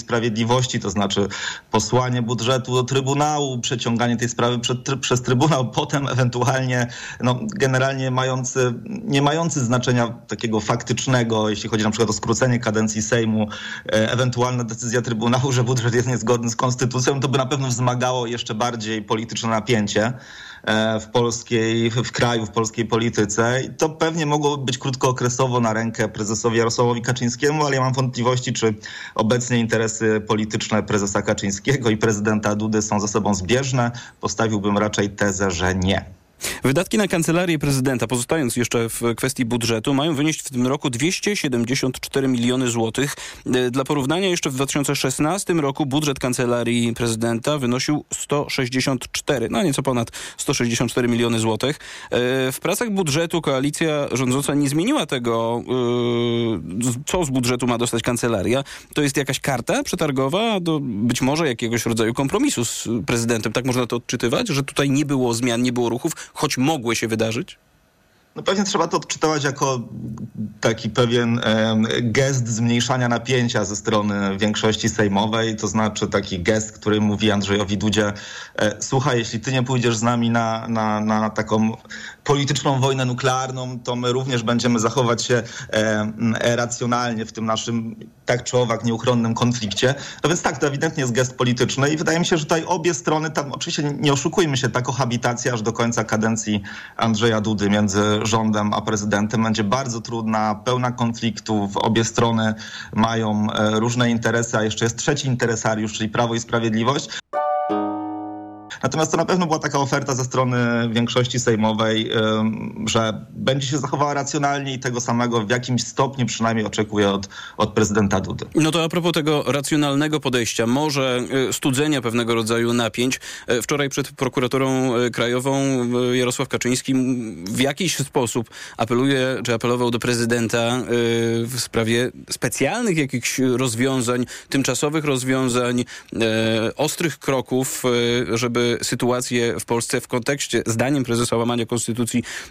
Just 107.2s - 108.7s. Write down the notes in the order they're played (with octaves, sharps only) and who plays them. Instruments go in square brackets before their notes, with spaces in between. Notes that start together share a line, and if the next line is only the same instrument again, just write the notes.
[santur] D5 F#5 A5
[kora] G#2 D#4